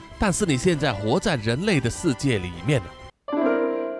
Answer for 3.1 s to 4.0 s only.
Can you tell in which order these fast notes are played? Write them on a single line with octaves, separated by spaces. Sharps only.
D5 D4 E4 C4 A#4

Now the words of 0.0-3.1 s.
但是你现在活在人类的世界里面了，